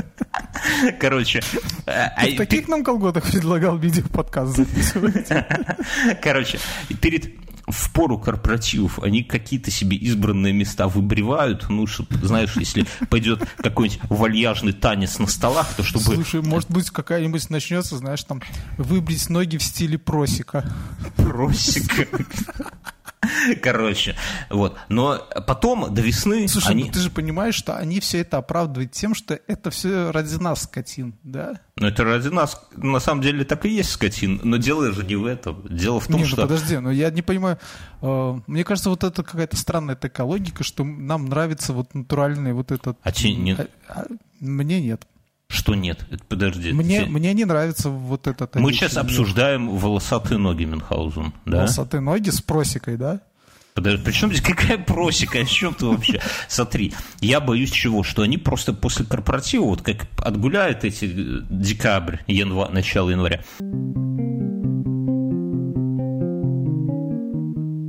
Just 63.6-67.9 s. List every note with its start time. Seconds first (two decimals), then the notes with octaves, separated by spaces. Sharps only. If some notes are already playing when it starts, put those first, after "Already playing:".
Already playing: G3
63.73 C3
63.96 C3
64.18 A#3
64.40 G3
64.64 C3
64.86 C3
65.08 C4
65.31 F3
65.53 C3
65.76 C3
65.99 C4
66.21 F3
66.43 C3
66.66 D#3
66.89 C#4
67.11 A#3
67.34 D#3
67.56 D#3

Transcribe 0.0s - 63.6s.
Короче, э, а В таких нам колготах предлагал видео-подкаст записывать. Короче, перед в пору корпоративов они какие-то себе избранные места выбривают, ну, чтоб, знаешь, если пойдет какой-нибудь вальяжный танец на столах, то чтобы... Слушай, может быть, какая-нибудь начнется, знаешь, там, выбрить ноги в стиле просека. Просека. Короче, вот. Но потом до весны Слушай, они... ну ты же понимаешь, что они все это оправдывают тем, что это все ради нас, скотин, да? Ну, это ради нас, на самом деле, так и есть скотин, но дело же не в этом. Дело в том, Не, ну что... подожди, но я не понимаю. э, мне кажется, вот это какая-то странная такая логика, что нам нравится вот натуральный вот этот... А тебе не- А- а мне нет. Что нет? Это Подожди. Мне, Те- мне не нравится вот этот... Мы сейчас обсуждаем волосатые ноги Мюнхгаузен, да? Волосатые ноги с просекой, да? Подожди, причем здесь какая просека, о чем ты вообще? Смотри, я боюсь чего? Что они просто после корпоратива, вот как отгуляют эти э, декабрь, январь, начало января,